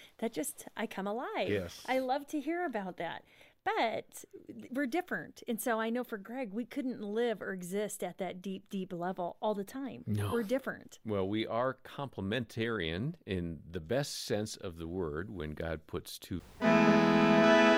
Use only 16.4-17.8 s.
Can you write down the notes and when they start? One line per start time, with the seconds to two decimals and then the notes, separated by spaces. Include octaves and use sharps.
16.62 E3 G#3 A3 B3
17.02 A3
17.41 B3 E4 G#4 B4